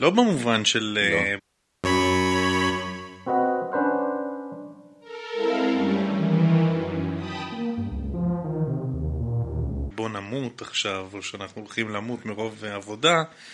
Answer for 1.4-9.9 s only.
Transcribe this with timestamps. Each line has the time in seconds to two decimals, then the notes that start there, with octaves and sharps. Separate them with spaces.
1.84 F#2 C#5 B5
3.26 C4 F#4 B4 D#5 F#5
3.72 C#4 D4 B4 C5 F#5
5.00 A4 A#4
5.32 G#3 C4 E4 A4 A#4 F5
5.71 G2 G3 A3 C#4
6.07 D#3 E3
6.67 F#2
7.14 G5 A5 B5 D#6
7.52 A#3
7.77 G2
7.91 C#2
8.14 F3
8.44 D#3
8.67 C3
8.93 D#2
9.20 A#2
9.43 D#2
9.62 C#2